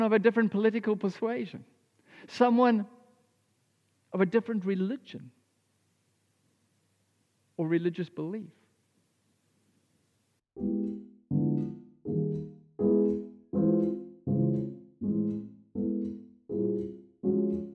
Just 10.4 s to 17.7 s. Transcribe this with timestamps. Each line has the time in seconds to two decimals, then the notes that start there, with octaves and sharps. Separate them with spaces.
10.56 G#3 B3 E4 G4
11.31 D3 F3 G#3 B3 E4
12.05 D#3 G3 A#3 D#4 G#4
12.79 G#3 B3 E4 G#4
13.53 E3 G#3 C4 F4
14.27 C#3 E3 G#3 C4 F4
15.01 A2 E3 G#3 C4
15.75 G#3 B3 E4 A4
16.49 A#2 G3 C4 E4 G#4
17.23 F3 G#3 C#4 F#4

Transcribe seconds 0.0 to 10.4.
of a different political persuasion? Someone of a different religion? or religious belief.